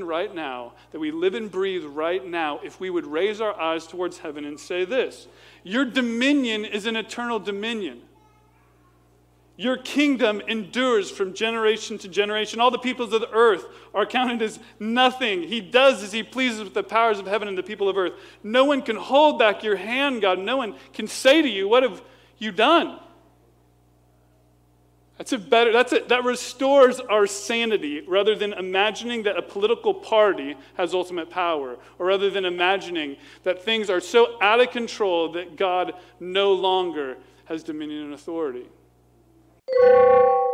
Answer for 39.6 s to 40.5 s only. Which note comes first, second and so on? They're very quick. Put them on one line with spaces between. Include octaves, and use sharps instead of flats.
C5 B4 C#6 G5